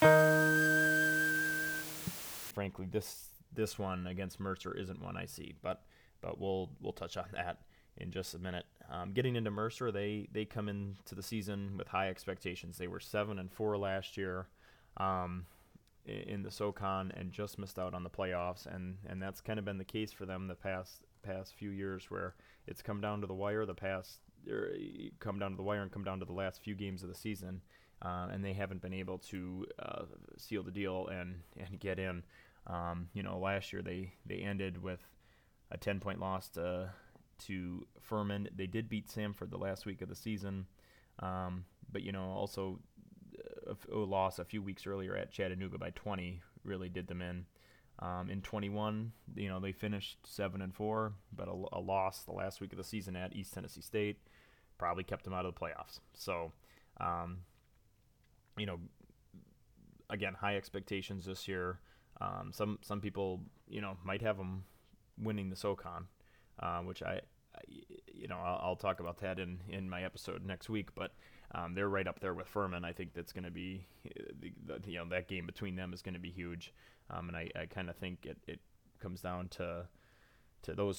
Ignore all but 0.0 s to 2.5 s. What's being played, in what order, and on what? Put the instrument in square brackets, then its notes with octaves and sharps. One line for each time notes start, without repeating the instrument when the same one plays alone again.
[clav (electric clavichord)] D#3 D#4 [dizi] G6